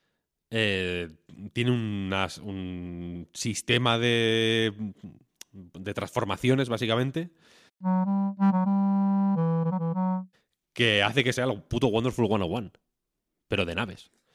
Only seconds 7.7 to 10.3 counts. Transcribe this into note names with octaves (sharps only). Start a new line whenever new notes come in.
F#3
G3
G3
F#3
G3
E3
E3
F#3
E3
F#3